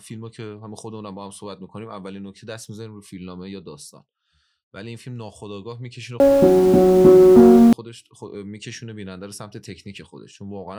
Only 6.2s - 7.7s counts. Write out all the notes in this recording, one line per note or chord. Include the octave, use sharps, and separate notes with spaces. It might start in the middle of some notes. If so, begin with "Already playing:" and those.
Already playing: C#4
F#3
F#3
F#3
A#3